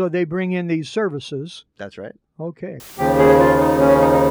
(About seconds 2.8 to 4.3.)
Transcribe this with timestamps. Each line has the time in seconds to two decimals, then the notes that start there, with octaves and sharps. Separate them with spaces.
2.98 D#2 C#3 F3 G4
3.19 G#4
3.39 F4
3.60 D#4
3.80 C#4
4.00 D#4
4.12 D#4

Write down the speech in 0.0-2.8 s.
So they bring in these services. That's right. Okay.